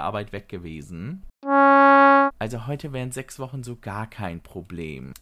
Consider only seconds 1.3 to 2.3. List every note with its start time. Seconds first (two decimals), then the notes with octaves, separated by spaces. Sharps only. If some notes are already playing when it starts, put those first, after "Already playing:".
1.46 C#4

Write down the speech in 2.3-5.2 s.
Also heute wären sechs Wochen so gar kein Problem.